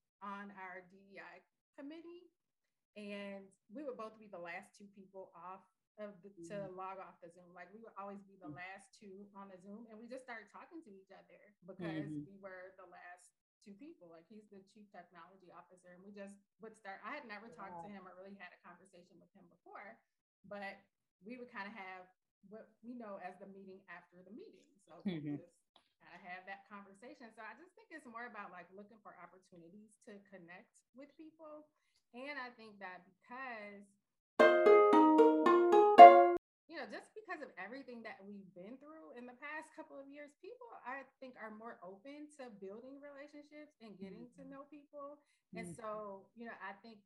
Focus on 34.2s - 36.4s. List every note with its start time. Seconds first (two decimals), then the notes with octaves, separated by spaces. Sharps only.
34.39 F4 C5 D#5
34.66 G#4
34.93 D#4
35.18 A#4
35.46 F4
35.72 G#4
35.98 F4 C#5 F5